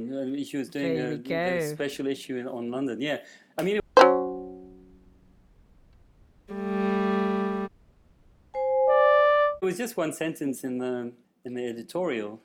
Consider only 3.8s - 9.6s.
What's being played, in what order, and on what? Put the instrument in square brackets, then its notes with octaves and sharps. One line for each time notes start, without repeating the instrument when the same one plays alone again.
[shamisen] F#3 C#4 C5
[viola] G3 A3
[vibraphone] C5 G#5
[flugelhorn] D5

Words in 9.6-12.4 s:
was just one sentence in the in the editorial,